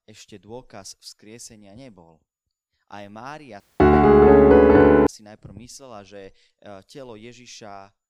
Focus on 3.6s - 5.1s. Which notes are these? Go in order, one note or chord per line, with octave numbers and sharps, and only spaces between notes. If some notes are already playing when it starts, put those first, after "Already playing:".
D2 F#4
F#4
G#3 G#4
A4
C#4 G#4
D3 B4
A4
D2 B4